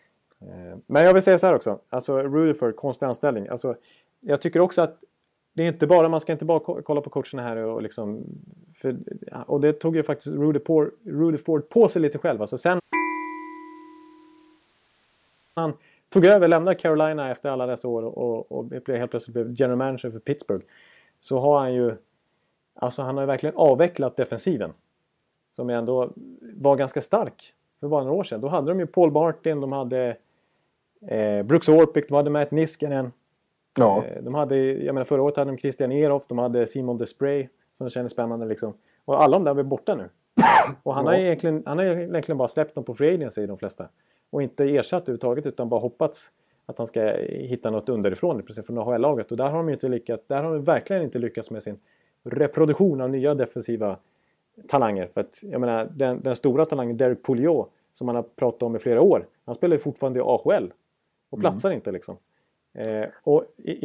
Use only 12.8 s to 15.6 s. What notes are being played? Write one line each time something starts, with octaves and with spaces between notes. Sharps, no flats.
D#4 F4 B5 B6 C7 D7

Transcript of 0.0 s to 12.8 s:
Eh, Men jag vill säga så här också. Alltså Rutherford, konstig anställning. Alltså, jag tycker också att det är inte bara, man ska inte bara ko- kolla på coacherna här och liksom... För, och det tog ju faktiskt Rutherford, Rutherford på sig lite själv. Alltså sen